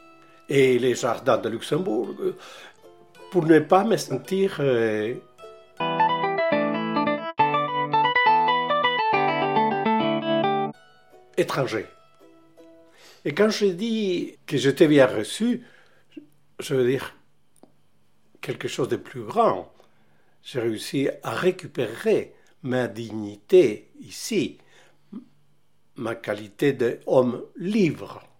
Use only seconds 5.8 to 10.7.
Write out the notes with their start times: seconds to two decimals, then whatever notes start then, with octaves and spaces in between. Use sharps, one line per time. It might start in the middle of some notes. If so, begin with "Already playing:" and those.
Already playing: E3 G3 B3 B4
6.00 A5
6.09 B4 B5
6.23 G4 G5
6.38 E4 E5
6.52 E3 A3 D4 D5
6.74 E4 E5
6.96 D4 D5
7.07 D4 D5
7.18 E4 E5
7.39 D3 B3 A4 A5
7.54 D5 D6
7.68 B4 B5
7.93 A4 A5
8.04 B4 B5
8.15 B4 B5
8.26 E3 B3 A4 A5
8.48 B4 B5
8.70 D5 D6
8.84 B4 B5
8.99 A4 A5
9.13 D3 B3 G4 G5
9.28 E4
9.42 G4
9.56 A3 A4
9.71 G4
9.86 A3 A4
10.00 D3 A3 E4
10.22 E4
10.44 G4